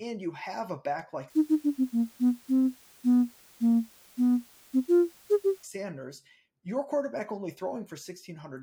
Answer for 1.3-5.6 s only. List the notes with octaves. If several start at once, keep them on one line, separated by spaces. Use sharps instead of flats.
D#4
D#4
D4
C4
A#3
B3
C4
B3
A#3
B3
C4
F4
G#4
G4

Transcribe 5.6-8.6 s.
Sanders. Your quarterback only throwing for 1,600